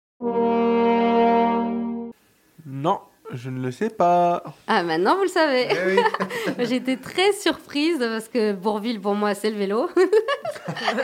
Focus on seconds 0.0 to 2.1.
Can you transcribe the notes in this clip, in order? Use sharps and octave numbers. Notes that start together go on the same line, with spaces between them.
D#2 G3 A#3